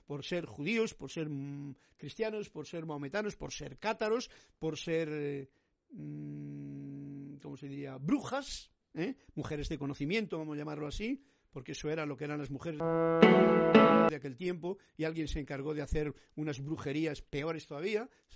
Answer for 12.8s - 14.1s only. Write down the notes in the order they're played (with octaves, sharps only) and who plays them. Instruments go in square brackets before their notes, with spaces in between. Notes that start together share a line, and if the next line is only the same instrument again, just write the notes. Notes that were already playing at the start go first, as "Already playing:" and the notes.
Already playing: [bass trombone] E3
[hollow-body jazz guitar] F#3 A3
[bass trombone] E3 [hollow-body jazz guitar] A3 C#4